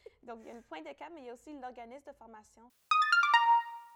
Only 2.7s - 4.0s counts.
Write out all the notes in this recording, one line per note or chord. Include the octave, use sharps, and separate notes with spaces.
D#6
A6
F6
D6
A#5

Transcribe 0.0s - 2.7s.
Donc, il y a le point de cap, mais il y a aussi l'organisme de formation